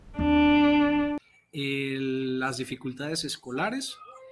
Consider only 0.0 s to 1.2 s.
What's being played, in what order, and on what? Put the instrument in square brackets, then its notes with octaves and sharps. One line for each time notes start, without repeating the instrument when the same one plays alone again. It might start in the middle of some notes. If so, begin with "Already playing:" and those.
[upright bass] D#2 C4 [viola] D4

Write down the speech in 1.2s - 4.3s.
las dificultades escolares,